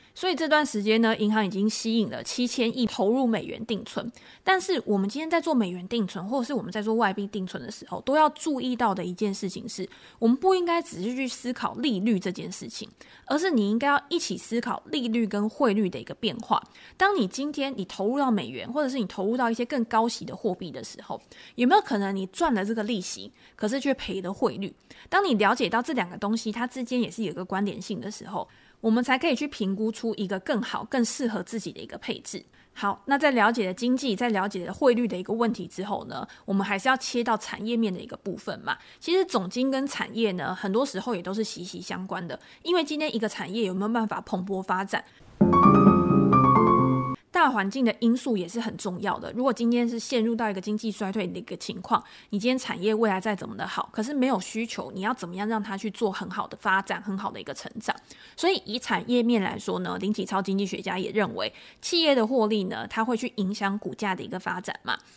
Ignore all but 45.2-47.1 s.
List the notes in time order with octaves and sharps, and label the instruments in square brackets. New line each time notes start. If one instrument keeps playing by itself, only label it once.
[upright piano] F2
C#6
C#3 E3 G3 D6
D#6
F2 D#6
C#3 E3 G3
C3 D6
C#6
F3 A3 C6
C#6
C3